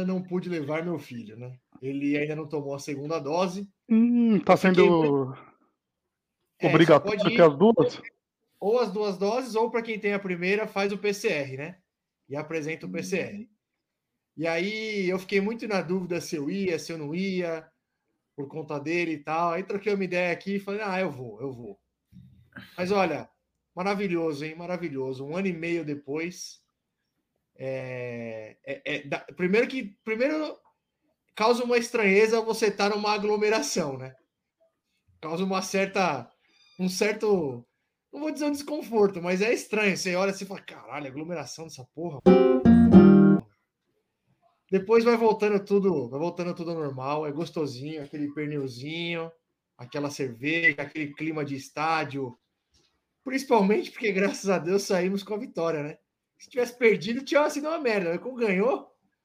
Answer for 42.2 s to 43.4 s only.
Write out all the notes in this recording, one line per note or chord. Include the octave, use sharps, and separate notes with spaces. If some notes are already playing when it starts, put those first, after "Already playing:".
C4 F#4 G4 C5
F2 A#3
D#3 G3 F4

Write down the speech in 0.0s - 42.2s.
não pude levar meu filho, né? Ele ainda não tomou a segunda dose. Hum, tá sendo É, só obrigatório ir ter as duas? ou as duas doses, ou para quem tem a primeira, faz o PCR, né? E apresenta o PCR. E aí eu fiquei muito na dúvida se eu ia, se eu não ia, por conta dele e tal. Aí troquei uma ideia aqui e falei, ah, eu vou, eu vou. Mas olha, maravilhoso, hein? Maravilhoso. Um ano e meio depois. é, é- é- da- primeiro que. Primeiro causa uma estranheza você estar numa aglomeração, né? Causa uma certa. Um certo. Não vou dizer um desconforto, mas é estranho. Você olha assim e fala, caralho, aglomeração dessa porra,